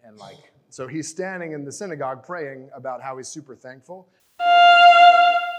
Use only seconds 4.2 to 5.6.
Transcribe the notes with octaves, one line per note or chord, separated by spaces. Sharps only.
F5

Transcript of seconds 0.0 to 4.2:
And like, so he's standing in the synagogue praying about how he's super thankful.